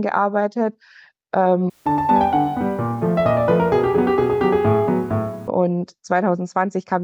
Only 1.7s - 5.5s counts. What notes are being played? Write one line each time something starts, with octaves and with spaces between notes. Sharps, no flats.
D3 A5
A5
G3 B3 A5
G#5
G5
D3 F#5
G3 B3
A#2
F3 A3
E5
A#2 D#5
D5
F3 A3 B4
A#4
B2 G#4
G4
F#3 B3 G#4
G4
B2 G#4
G#4
F#3 B3 G4
G#4
A2
F#3 B3
A2